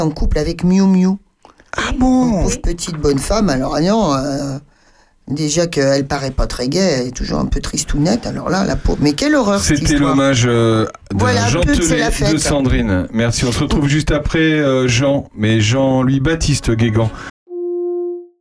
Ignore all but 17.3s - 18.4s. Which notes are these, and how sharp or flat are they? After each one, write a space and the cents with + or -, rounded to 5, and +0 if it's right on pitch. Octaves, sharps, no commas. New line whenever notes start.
F4 +10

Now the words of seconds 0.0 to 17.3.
en couple avec Miu Miu. Ah bon? Pauvre petite bonne femme. Alors, ah non, euh, déjà qu'elle paraît pas très gaie, elle est toujours un peu tristounette. Alors là, la pauvre. Mais quelle horreur C'était l'hommage euh, de Voilà, Jean c'est Telet de Sandrine. Merci. On se retrouve juste après euh, Jean, mais Jean-Louis Baptiste Guégan,